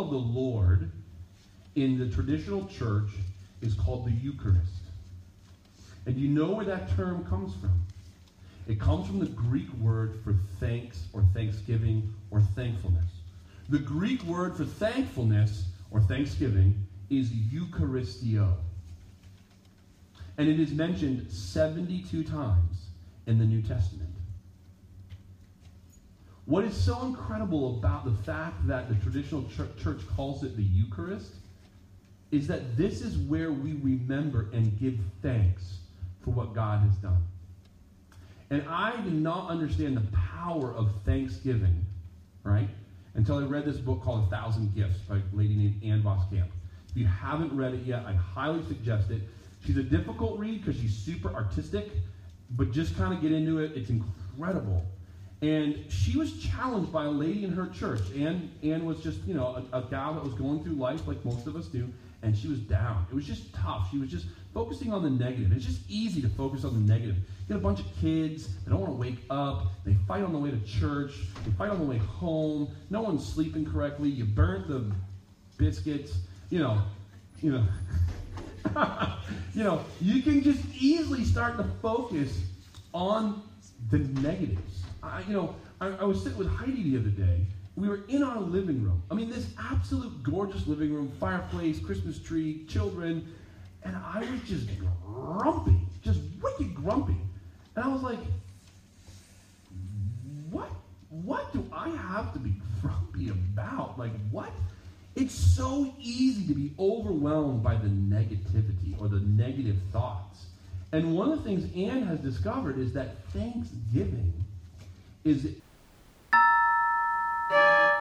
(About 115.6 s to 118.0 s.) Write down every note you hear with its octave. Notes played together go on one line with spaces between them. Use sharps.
A#5 E6 A6
D5 G#5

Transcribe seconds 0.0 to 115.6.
of the Lord in the traditional church is called the Eucharist. And you know where that term comes from? It comes from the Greek word for thanks or thanksgiving or thankfulness. The Greek word for thankfulness or thanksgiving is Eucharisteo. And it is mentioned 72 times in the New Testament. What is so incredible about the fact that the traditional church calls it the Eucharist is that this is where we remember and give thanks for what God has done. And I did not understand the power of thanksgiving, right? Until I read this book called A Thousand Gifts by a lady named Ann Voskamp. If you haven't read it yet, I highly suggest it. She's a difficult read because she's super artistic, but just kind of get into it. It's incredible. And she was challenged by a lady in her church. Ann, Ann was just, you know, a, a gal that was going through life like most of us do, and she was down. It was just tough. She was just focusing on the negative. It's just easy to focus on the negative. You get a bunch of kids, they don't want to wake up, they fight on the way to church, they fight on the way home, no one's sleeping correctly, you burnt the biscuits, you know, you know. you know, you can just easily start to focus on the negatives. I, you know, I, I was sitting with Heidi the other day. We were in our living room. I mean, this absolute gorgeous living room, fireplace, Christmas tree, children, and I was just grumpy, just wicked grumpy. And I was like, what? What do I have to be grumpy about? Like, what? It's so easy to be overwhelmed by the negativity or the negative thoughts. And one of the things Ann has discovered is that Thanksgiving is